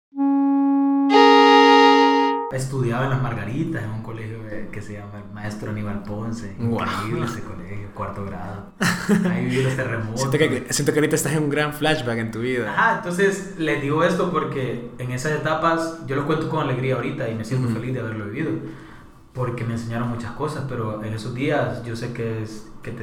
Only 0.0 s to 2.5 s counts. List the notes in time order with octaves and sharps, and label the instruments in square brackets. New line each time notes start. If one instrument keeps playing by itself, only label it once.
[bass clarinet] C#4
[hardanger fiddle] G#4 A#4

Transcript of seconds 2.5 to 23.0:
Estudiaba en Las Margaritas, en un colegio eh, que se llama el Maestro Aníbal Ponce. Guau. Increíble ese colegio, cuarto grado. Ahí viví los terremotos. Siento que, siento que ahorita estás en un gran flashback en tu vida. Ajá, entonces les digo esto porque en esas etapas yo lo cuento con alegría ahorita y me siento feliz de haberlo vivido. Porque me enseñaron muchas cosas, pero en esos días yo sé que es que te